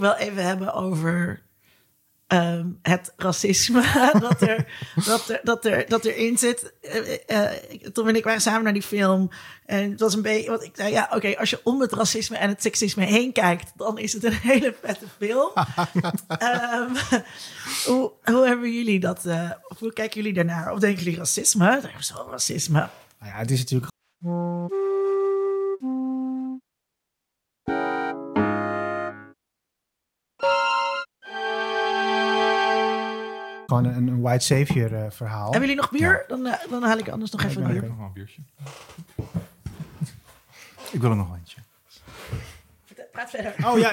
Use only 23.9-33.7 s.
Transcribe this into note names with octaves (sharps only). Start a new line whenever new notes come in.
F3
G4
C4
C#4 E4 G#4 A#4 F#5 G5
G#2 F4 D#5
C#5 A#5 C6 E6 F6
A3 G4 G#5 G6